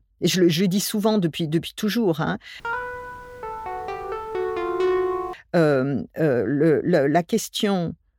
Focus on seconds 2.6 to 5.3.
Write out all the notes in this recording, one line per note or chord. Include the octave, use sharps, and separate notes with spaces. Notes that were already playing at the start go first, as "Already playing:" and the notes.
A#4
B4
A4
F#4
G4
A4
F#4
F4
F#4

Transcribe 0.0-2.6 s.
et je le, dis souvent depuis, depuis toujours, hein,